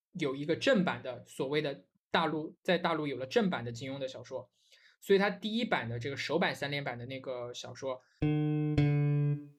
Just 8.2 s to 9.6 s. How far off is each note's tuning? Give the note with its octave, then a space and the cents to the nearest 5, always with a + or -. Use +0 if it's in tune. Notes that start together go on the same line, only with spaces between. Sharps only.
D3 +45
D3 -20